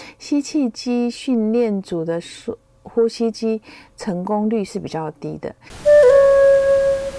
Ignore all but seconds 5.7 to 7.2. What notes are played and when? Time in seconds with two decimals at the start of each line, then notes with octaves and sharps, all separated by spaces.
5.86 D5
6.03 B4
6.10 C#5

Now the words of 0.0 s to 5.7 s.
吸气机训练组的数呼吸机成功率是比较低的。